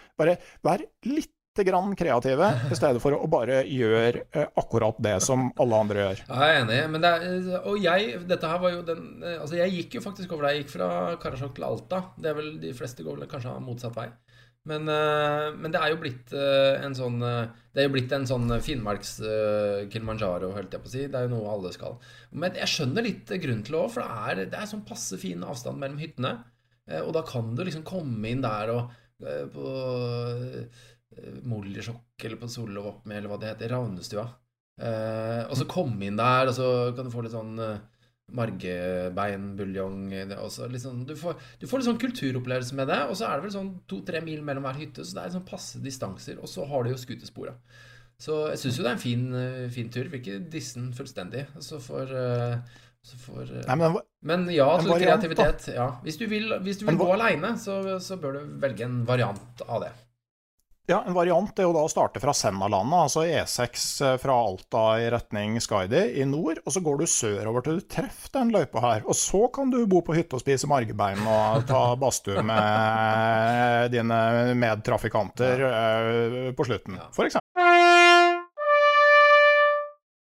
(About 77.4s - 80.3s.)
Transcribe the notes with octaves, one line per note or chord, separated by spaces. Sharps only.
F4
D5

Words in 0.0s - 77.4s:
bare vær litt grann kreative, i stedet for å bare gjøre eh, akkurat det som alle andre gjør. Jeg er enig, men det er, og jeg, dette her var jo den eh, Altså, jeg gikk jo faktisk over der. Jeg gikk fra Karasjok til Alta. Det er vel De fleste går vel kanskje motsatt vei. Men, eh, men, det er jo blitt en sånn Det er jo blitt en sånn Finnmarks Kilimanjaro, holdt jeg på å si. Det er jo noe alle skal. Men jeg skjønner litt grunnen til det òg, for det er, det er sånn passe fin avstand mellom hyttene. Og da kan du liksom komme inn der og på Eh, Mollisjokk eller på med, eller hva det heter, Ravnestua. Eh, og så komme inn der, og så kan du få litt sånn eh, margebeinbuljong sånn, du, får, du får litt sånn kulturopplevelse med det. Og så er det vel sånn to-tre mil mellom hver hytte, så det er sånn passe distanser. Og så har du jo scooterspora. Så jeg syns jo det er en fin, eh, fin tur. Vil ikke disse den fullstendig. Så for, så for Nei, men, men, ja til kreativitet. Ja. Hvis du vil, hvis du vil gå aleine, så, så bør du velge en variant av det. Ja, En variant er jo da å starte fra Sennalandet, altså E6 eh, fra Alta i retning Skaidi i nord. Og så går du sørover til du treffer den løypa her. Og så kan du bo på hytte og spise margebein og ta badstue med dine medtrafikanter ja. på slutten, f.eks.